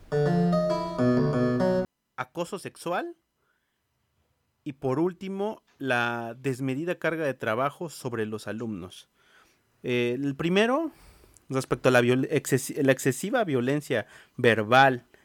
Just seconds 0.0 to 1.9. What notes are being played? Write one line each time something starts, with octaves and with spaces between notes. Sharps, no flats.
D3
F3
D#5
E4
B2
D2
B2
F#3